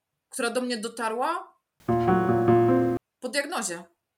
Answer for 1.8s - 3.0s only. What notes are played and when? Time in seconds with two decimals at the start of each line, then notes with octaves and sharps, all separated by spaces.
1.88 A#2
2.08 F#3
2.28 A#2
2.48 A#2
2.68 C4